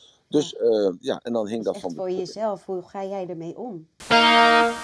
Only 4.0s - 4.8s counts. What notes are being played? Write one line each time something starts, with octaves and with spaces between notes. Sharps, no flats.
A#3 D#4